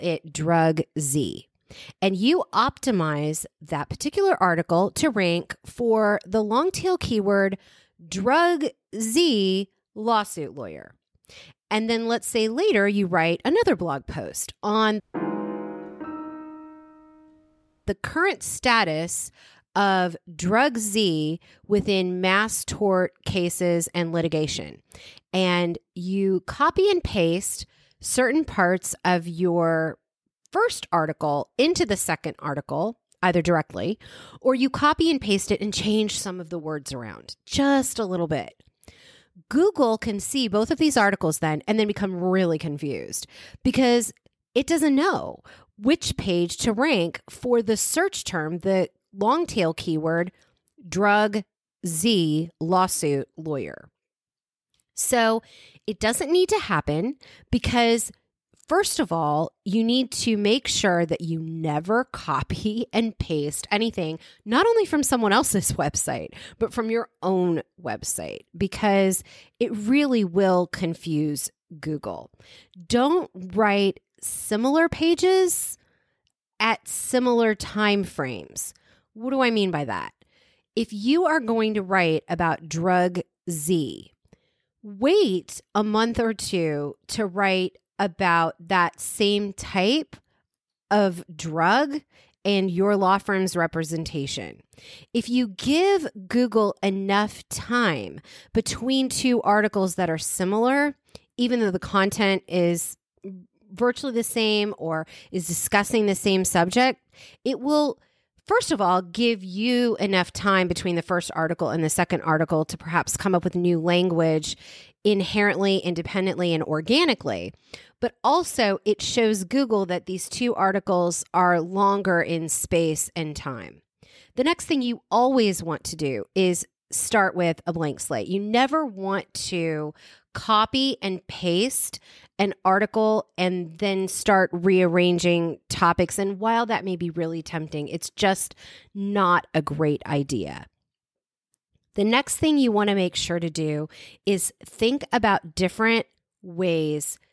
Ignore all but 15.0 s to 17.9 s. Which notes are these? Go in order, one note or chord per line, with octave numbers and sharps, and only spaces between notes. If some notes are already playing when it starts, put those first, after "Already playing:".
E3 F#3 G#3 D#4 F4
D#4 E6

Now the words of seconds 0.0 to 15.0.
it drug Z. And you optimize that particular article to rank for the long tail keyword drug Z lawsuit lawyer. And then let's say later you write another blog post on